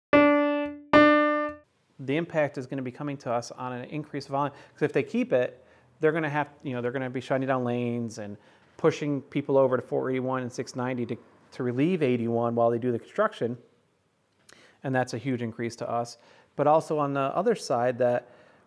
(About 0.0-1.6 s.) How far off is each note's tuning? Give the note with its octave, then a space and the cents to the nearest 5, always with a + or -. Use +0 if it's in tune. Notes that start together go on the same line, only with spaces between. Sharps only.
D4 -15
D4 +25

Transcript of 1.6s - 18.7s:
the impact is going to be coming to us on an increased volume. Because if they keep it, they're going to have, you know, they're going to be shutting down lanes and pushing people over to 481 and 690 to, to relieve 81 while they do the construction and that's a huge increase to us. But also on the other side, that